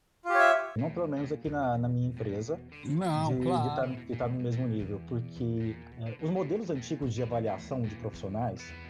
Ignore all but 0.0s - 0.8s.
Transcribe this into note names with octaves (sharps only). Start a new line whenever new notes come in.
F4 G4 C#5 E5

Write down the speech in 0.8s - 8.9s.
Não pelo menos aqui na, na minha empresa. Não, de claro. estar no mesmo nível, porque é, os modelos antigos de avaliação de profissionais,